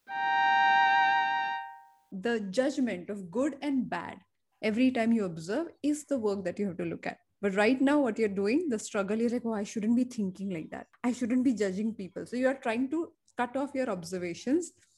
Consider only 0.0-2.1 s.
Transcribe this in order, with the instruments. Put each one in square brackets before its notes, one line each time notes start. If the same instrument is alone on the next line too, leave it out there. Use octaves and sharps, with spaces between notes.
[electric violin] G5 A#5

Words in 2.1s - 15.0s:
the judgment of good and bad every time you observe is the work that you have to look at. But right now, what you're doing, the struggle is like, oh, I shouldn't be thinking like that. I shouldn't be judging people. So you are trying to cut off your observations.